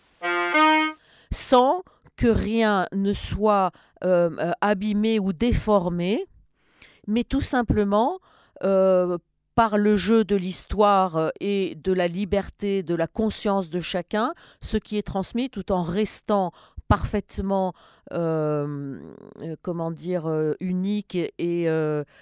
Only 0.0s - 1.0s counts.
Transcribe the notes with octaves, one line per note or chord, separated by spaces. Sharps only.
F3
D#4